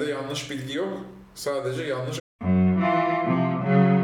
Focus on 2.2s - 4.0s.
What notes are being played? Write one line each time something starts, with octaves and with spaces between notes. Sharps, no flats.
F#2
E3 F4
C3 F3
C#3 F#3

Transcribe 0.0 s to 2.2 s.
yanlış bilgi yok, sadece yanlış